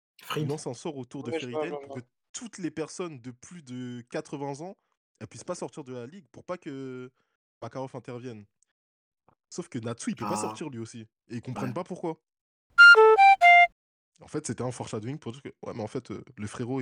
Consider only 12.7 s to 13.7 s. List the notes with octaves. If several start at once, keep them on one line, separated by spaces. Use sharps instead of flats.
F6
A4
G5
F5